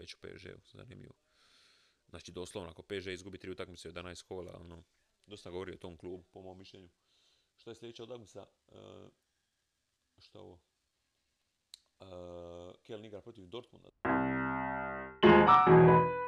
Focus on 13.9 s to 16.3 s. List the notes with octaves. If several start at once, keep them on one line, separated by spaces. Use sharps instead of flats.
C2
D#1 F3 G#3 F#7
F#5 A#5 D6 E6
G#1 E2 B2 F#3 F#4 G#4
B4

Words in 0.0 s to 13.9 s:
već u PSG-u, zanimljivo. Znači, doslovno, ako PSG izgubi 3 utakmice u 11 kola, ono, dosta govori o tom klubu, po mom mišljenju. Što je sljedeća utakmica? Uh, što ovo? Uh, Keln igra protiv Dortmunda